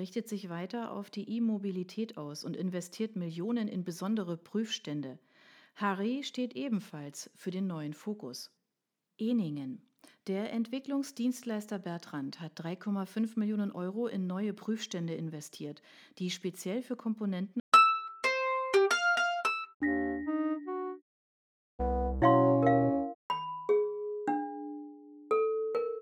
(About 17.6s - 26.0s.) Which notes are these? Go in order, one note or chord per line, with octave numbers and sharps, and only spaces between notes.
E6
C5
G4
F5
F5
E6
D#2 D4 A#6 B6
D#4
F#4
C2 B3
B2 F#3 C#4 E4 F5 C6
D#2 A#4 F5
B5
G#4
D4
A4
A#4